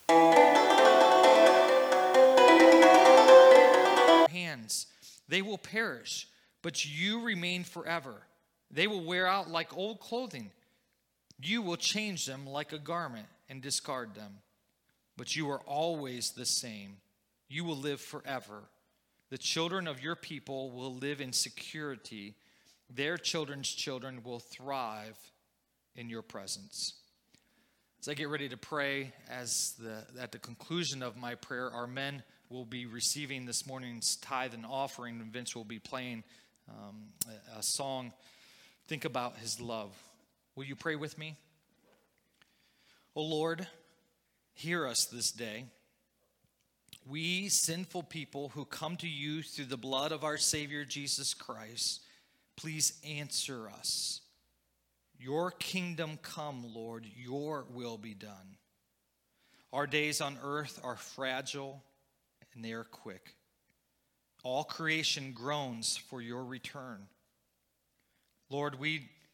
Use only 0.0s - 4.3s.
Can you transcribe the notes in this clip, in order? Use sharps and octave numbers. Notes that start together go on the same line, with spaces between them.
E3
B3 D4
F#3 A4
G4
A3 C4
F#4
F#3 A4
F#4
A3 C4 D4
E4
F#3 D5
C4
F#3
C4
F#3 B4
E4
C4 E4
E4
F#3 F#4
G4
C4 G4
A4
F#3 C5
B3 D4
F#3
G4
B3 D4 F#4
E4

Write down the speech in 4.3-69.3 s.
hands. They will perish, but you remain forever. They will wear out like old clothing. You will change them like a garment and discard them. But you are always the same. You will live forever. The children of your people will live in security. Their children's children will thrive in your presence. As I get ready to pray, as the, at the conclusion of my prayer, our men will be receiving this morning's tithe and offering, and Vince will be playing um, a, a song. Think about his love. Will you pray with me? Oh Lord, hear us this day. We sinful people who come to you through the blood of our Savior Jesus Christ, please answer us. Your kingdom come, Lord, your will be done. Our days on earth are fragile and they are quick. All creation groans for your return. Lord, we,